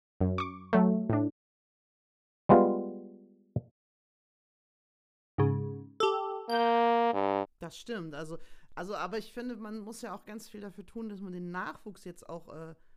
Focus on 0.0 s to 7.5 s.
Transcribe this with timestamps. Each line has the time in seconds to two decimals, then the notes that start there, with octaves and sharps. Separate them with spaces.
0.21 F#2
0.38 C#6 D6
0.73 F#3 A3
1.10 A2 D4
2.49 G3 G#3 B3 F4
5.38 G#2 C#3
6.00 G4 A4
6.50 A#3 G6
7.14 G2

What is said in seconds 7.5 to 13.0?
Das stimmt. Also, also, aber ich finde, man muss ja auch ganz viel dafür tun, dass man den Nachwuchs jetzt auch äh,